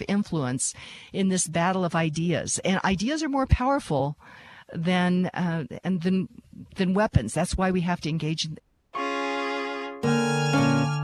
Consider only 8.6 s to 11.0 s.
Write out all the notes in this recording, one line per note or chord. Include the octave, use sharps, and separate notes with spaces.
C#4 F4 G#4 C#6
D3 A#3 C#4 G5 G#5 F6
A#2 C#4 F5 A5 D6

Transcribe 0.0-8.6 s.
influence in this battle of ideas. And ideas are more powerful than uh, and than than weapons. That's why we have to engage in,